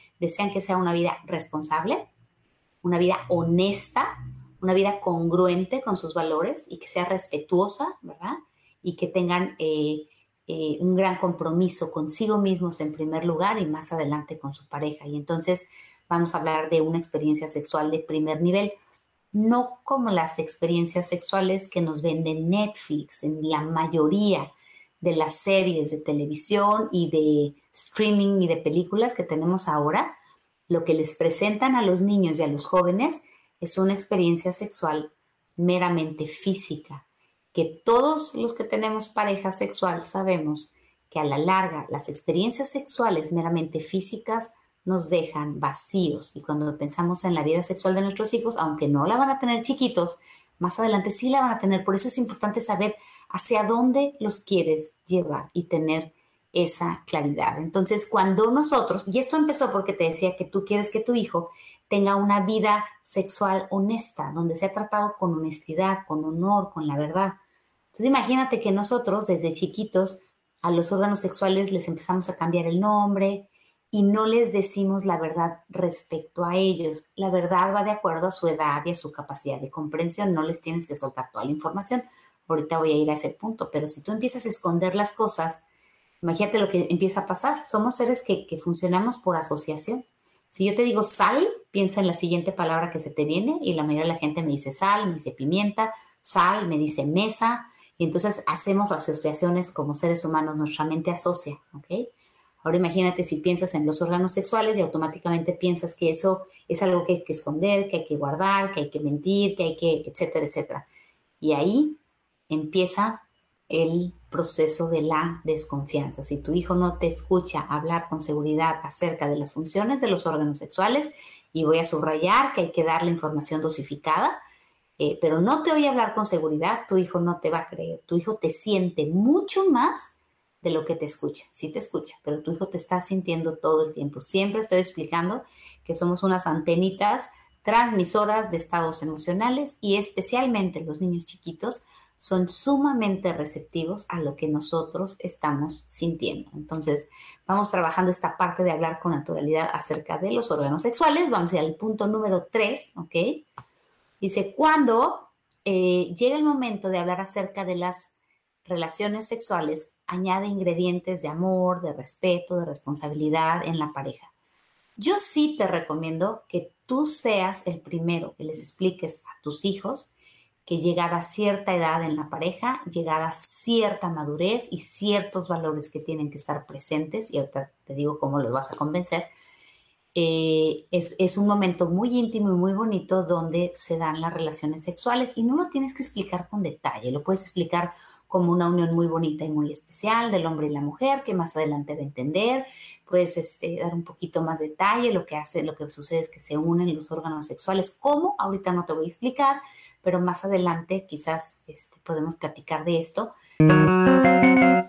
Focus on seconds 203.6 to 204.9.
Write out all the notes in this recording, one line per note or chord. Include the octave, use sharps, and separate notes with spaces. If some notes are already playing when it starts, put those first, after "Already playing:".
Already playing: D#3
F#3 C#5
F#3
C4
F#3 F5
C4 F#5
F#5
F#3 F5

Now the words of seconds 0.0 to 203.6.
desean que sea una vida responsable, una vida honesta, una vida congruente con sus valores y que sea respetuosa, ¿verdad? y que tengan eh, eh, un gran compromiso consigo mismos en primer lugar y más adelante con su pareja. Y entonces vamos a hablar de una experiencia sexual de primer nivel, no como las experiencias sexuales que nos venden Netflix en la mayoría de las series de televisión y de streaming y de películas que tenemos ahora, lo que les presentan a los niños y a los jóvenes es una experiencia sexual meramente física, que todos los que tenemos pareja sexual sabemos que a la larga las experiencias sexuales meramente físicas nos dejan vacíos y cuando pensamos en la vida sexual de nuestros hijos, aunque no la van a tener chiquitos, más adelante sí la van a tener. Por eso es importante saber hacia dónde los quieres llevar y tener esa claridad. Entonces, cuando nosotros, y esto empezó porque te decía que tú quieres que tu hijo tenga una vida sexual honesta, donde sea tratado con honestidad, con honor, con la verdad. Entonces imagínate que nosotros desde chiquitos a los órganos sexuales les empezamos a cambiar el nombre y no les decimos la verdad respecto a ellos. La verdad va de acuerdo a su edad y a su capacidad de comprensión. No les tienes que soltar toda la información. Ahorita voy a ir a ese punto, pero si tú empiezas a esconder las cosas, imagínate lo que empieza a pasar. Somos seres que, que funcionamos por asociación. Si yo te digo sal, piensa en la siguiente palabra que se te viene y la mayoría de la gente me dice sal, me dice pimienta, sal, me dice mesa, y entonces hacemos asociaciones como seres humanos, nuestra mente asocia, ¿ok? Ahora imagínate si piensas en los órganos sexuales y automáticamente piensas que eso es algo que hay que esconder, que hay que guardar, que hay que mentir, que hay que, etcétera, etcétera. Y ahí empieza el proceso de la desconfianza. Si tu hijo no te escucha hablar con seguridad acerca de las funciones de los órganos sexuales, y voy a subrayar que hay que darle información dosificada, eh, pero no te oye hablar con seguridad, tu hijo no te va a creer. Tu hijo te siente mucho más de lo que te escucha. Sí te escucha, pero tu hijo te está sintiendo todo el tiempo. Siempre estoy explicando que somos unas antenitas transmisoras de estados emocionales y especialmente los niños chiquitos son sumamente receptivos a lo que nosotros estamos sintiendo. Entonces, vamos trabajando esta parte de hablar con naturalidad acerca de los órganos sexuales. Vamos al punto número 3, ¿ok? Dice, cuando eh, llega el momento de hablar acerca de las relaciones sexuales, añade ingredientes de amor, de respeto, de responsabilidad en la pareja. Yo sí te recomiendo que tú seas el primero que les expliques a tus hijos que llegar a cierta edad en la pareja, llegar a cierta madurez y ciertos valores que tienen que estar presentes, y ahorita te digo cómo los vas a convencer, eh, es, un momento muy íntimo y muy bonito donde se dan las relaciones sexuales y no lo tienes que explicar con detalle, lo puedes explicar como una unión muy bonita y muy especial del hombre y la mujer que más adelante va a entender, puedes este, dar un poquito más detalle, lo que hace, lo que sucede es que se unen los órganos sexuales, ¿cómo? Ahorita no te voy a explicar, pero más adelante quizás este, podemos platicar de esto,